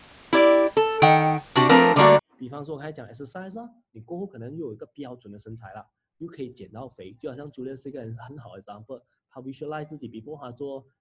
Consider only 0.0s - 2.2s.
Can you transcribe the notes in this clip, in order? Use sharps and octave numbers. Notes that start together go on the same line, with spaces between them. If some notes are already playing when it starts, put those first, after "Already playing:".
E4 G4 D5
A4
D#3 F#5 G5
C3 D4 F#4 G4
F3 A3 C4 D4 A#4 B4
D3 G3 A3 A#3 D4 F#4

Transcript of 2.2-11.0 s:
比方说我开始讲 exercise 啊，你过后可能又有一个标准的身材了，又可以减到肥，就好像朱列是一个人很好的 example，他 visualize 自己，before 他做。